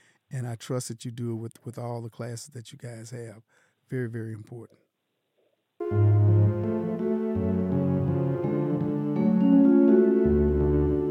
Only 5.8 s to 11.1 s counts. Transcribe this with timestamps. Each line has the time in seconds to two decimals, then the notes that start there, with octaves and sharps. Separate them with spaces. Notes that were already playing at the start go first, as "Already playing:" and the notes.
Already playing: F4 G#4
5.91 G#2
6.28 F3
6.64 A3
6.99 A3 F#4
7.35 F#2
7.72 C#3
8.08 F3
8.44 D3 G#3
8.81 D3
9.16 F#3 A3
9.41 C#4
9.52 C#4
9.65 F4
9.88 A3 F#4
10.24 D2
10.60 D3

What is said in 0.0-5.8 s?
and I trust that you do it with with all the classes that you guys have. Very very important.